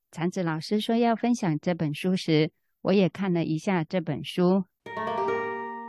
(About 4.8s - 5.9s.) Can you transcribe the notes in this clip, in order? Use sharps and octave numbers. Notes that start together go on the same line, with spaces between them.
A#4
A3
A#3
G4
A#4